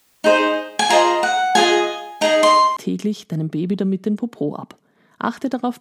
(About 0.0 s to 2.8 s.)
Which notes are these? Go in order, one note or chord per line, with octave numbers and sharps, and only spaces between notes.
D#4 G#4 C5
G#5
F4 G#4 C5 D#5 A#5
F#5
F4 G#4 C5 D#5 G#5
D#4 G#4 D#5 A#5
C6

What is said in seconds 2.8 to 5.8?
täglich deinem Baby damit den Popo ab. Achte darauf